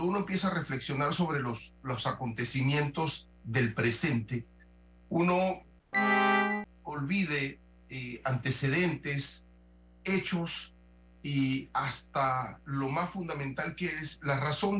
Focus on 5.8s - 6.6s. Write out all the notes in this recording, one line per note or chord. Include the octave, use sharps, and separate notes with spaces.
C3 G#3 G4 B6